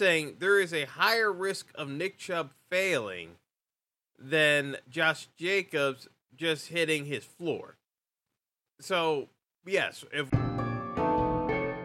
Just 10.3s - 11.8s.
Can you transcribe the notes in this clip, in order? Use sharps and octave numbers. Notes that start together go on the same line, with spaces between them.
F2 A#2 D4 G4 E6
C#5 D5 D6
F2 D3 A3 B3 D#4 C#6
E1 A#1 F2
C3 F3 A4 C#5 G5